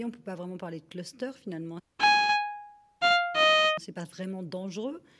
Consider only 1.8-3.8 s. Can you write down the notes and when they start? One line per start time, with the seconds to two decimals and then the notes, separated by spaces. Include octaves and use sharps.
2.01 G#5
3.02 F5
3.36 D#5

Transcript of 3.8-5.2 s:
C'est pas vraiment dangereux